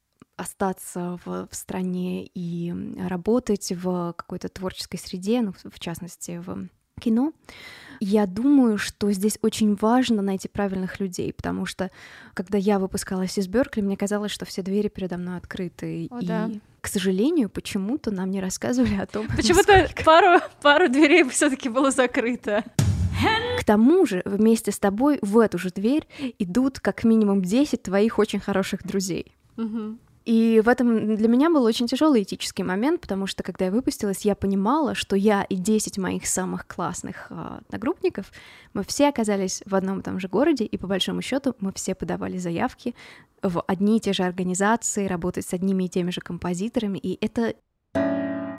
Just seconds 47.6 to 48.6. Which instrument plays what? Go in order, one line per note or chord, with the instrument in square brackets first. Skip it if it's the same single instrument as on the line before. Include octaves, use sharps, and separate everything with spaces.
[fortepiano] F#2 A2 D4 [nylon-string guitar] C#4 [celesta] E5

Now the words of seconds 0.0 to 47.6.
остаться в, в стране и работать в какой-то творческой среде, ну, в частности, в кино, я думаю, что здесь очень важно найти правильных людей, потому что когда я выпускалась из Беркли, мне казалось, что все двери передо мной открыты. О, и, да. к сожалению, почему-то нам не рассказывали о том, Почему-то насколько... пару, пару дверей все таки было закрыто. К тому же вместе с тобой в эту же дверь идут как минимум 10 твоих очень хороших друзей. Угу. И в этом для меня был очень тяжелый этический момент, потому что когда я выпустилась, я понимала, что я и 10 моих самых классных э, одногруппников, мы все оказались в одном и том же городе, и по большому счету мы все подавали заявки в одни и те же организации, работать с одними и теми же композиторами, и это